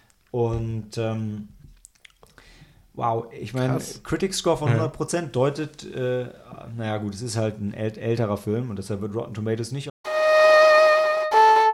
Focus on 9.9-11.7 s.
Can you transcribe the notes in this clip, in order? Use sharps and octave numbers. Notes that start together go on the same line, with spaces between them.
D#5
A4